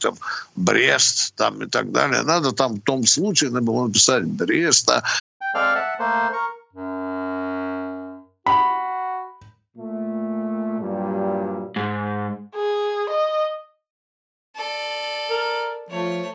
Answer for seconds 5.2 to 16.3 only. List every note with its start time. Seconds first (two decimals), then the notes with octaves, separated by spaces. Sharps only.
5.41 G5
5.55 G#3 C4 A4 D5 F5 F6
5.75 E5 F#5 A5
5.99 A3 A#3 C5
6.33 A#4 C#6
6.73 F#2
8.46 F#4 B5
9.77 A#2 A3
10.79 G2 A#2 F#3 G3
11.76 G#2
12.55 G#4
13.10 D#5
14.56 A4 D5
15.30 A#4
15.90 F3 A3 C#5